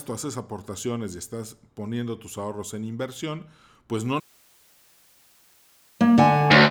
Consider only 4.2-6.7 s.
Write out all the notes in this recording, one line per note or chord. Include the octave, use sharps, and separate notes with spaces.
A#3
D3 F#5 G#5
D2 C#4 F#4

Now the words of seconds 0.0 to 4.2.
tú haces aportaciones y estás poniendo tus ahorros en inversión, pues no